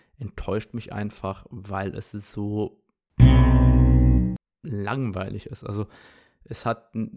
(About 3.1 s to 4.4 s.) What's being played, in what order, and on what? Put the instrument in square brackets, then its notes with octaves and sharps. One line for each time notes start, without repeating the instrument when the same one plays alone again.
[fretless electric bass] B1 C3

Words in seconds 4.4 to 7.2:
langweilig ist. Also es hat